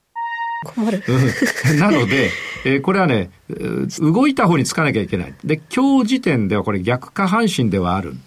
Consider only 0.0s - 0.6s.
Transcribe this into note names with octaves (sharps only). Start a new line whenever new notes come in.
A#5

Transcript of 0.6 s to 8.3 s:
困る。なので、えー、これはね、動いた方につかなきゃいけない。で、今日時点ではこれ逆下半身ではある。